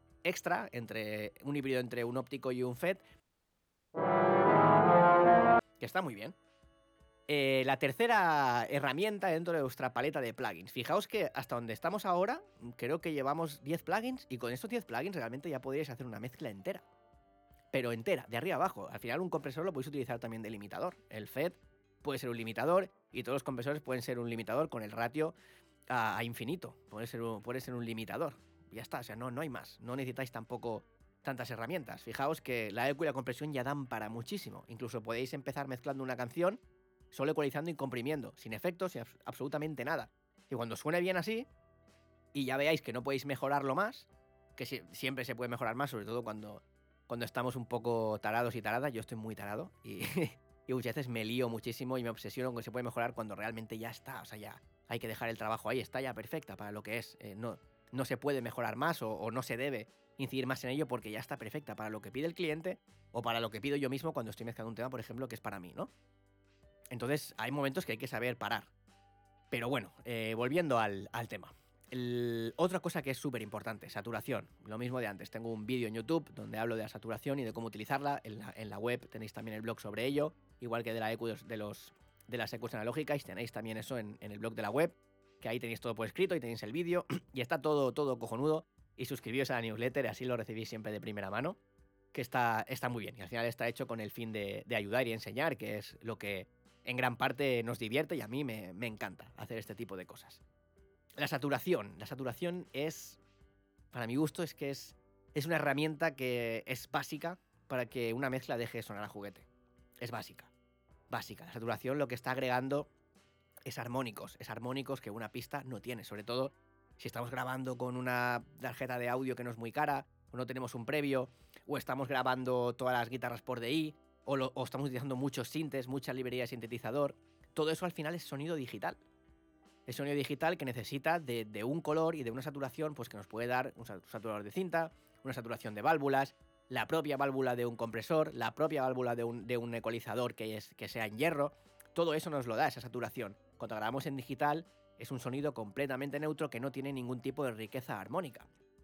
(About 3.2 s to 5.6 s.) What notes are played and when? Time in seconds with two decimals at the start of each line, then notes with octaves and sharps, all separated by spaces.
3.95 A#2 D3 E3 F#3 G3
4.44 A2 D#3 E3 G#3 B3
4.82 F3
5.23 E2 A#2 A#3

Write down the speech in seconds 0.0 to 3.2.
extra, entre un híbrido entre un óptico y un FET,